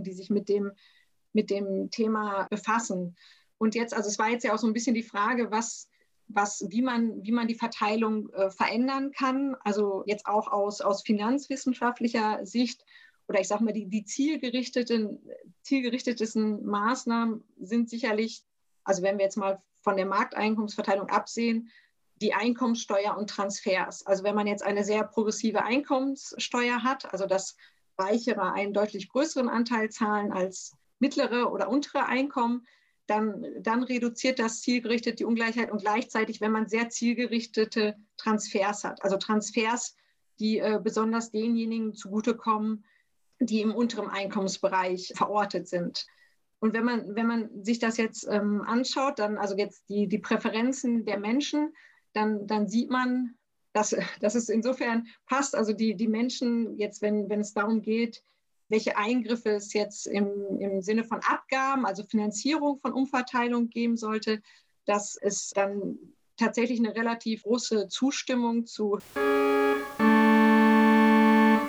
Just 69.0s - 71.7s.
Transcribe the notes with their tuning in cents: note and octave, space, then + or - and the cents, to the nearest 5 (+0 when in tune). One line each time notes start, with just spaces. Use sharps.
C#4 +0 G#4 +0 D5 -35
A3 +0 D4 -25 C#6 -25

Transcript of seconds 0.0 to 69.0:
die sich mit dem, mit dem Thema befassen. Und jetzt, also es war jetzt ja auch so ein bisschen die Frage, was, was, wie man, wie man die Verteilung äh, verändern kann. Also jetzt auch aus, aus finanzwissenschaftlicher Sicht oder ich sage mal, die, die zielgerichteten, zielgerichtetesten Maßnahmen sind sicherlich, also wenn wir jetzt mal von der Markteinkommensverteilung absehen, die Einkommenssteuer und Transfers. Also wenn man jetzt eine sehr progressive Einkommenssteuer hat, also dass Reichere einen deutlich größeren Anteil zahlen als mittlere oder untere Einkommen, dann, dann reduziert das zielgerichtet die Ungleichheit und gleichzeitig, wenn man sehr zielgerichtete Transfers hat, also Transfers, die äh, besonders denjenigen zugutekommen, die im unteren Einkommensbereich verortet sind. Und wenn man, wenn man sich das jetzt ähm, anschaut, dann also jetzt die, die Präferenzen der Menschen, dann, dann sieht man, dass, dass es insofern passt. Also die, die Menschen jetzt, wenn, wenn es darum geht, welche Eingriffe es jetzt im, im Sinne von Abgaben, also Finanzierung von Umverteilung geben sollte, dass es dann tatsächlich eine relativ große Zustimmung zu